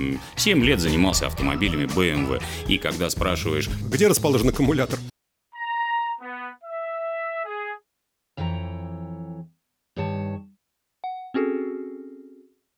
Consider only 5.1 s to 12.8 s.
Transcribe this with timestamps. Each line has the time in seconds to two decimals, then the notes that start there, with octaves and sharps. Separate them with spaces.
5.55 A#5
6.21 B3
6.63 E5
7.45 G#4
8.37 F2 E3 C#5 G5 G#5 A#5
9.96 G2 D#3 C#5 A5
11.04 F#5
11.34 C4 C#4 F#4 G#4 A4